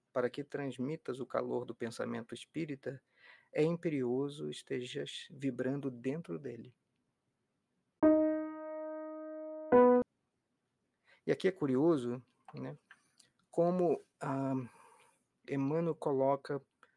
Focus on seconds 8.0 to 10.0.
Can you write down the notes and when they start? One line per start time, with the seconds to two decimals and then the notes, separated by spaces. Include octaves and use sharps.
8.03 D#4
9.72 B3 B4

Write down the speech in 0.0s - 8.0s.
para que transmitas o calor do pensamento espírita, é imperioso estejas vibrando dentro dele.